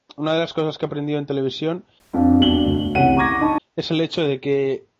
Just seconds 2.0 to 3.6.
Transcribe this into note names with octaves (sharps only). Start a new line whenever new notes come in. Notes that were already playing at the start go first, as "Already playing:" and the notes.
F2 D4 F5
E1 B1 D4 F#7 G7
D2
C2 E3 C#4 F#5 D#7
A#5 C#6 D6 G#6 A#6
D#4 A5 B5 C#6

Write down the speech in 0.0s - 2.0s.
una de las cosas que he aprendido en televisión